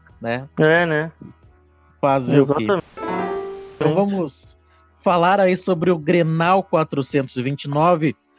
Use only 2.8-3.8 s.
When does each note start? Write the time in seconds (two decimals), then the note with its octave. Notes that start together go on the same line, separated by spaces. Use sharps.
2.97 A4
3.02 E4
3.08 F#3
3.13 F4
3.18 G4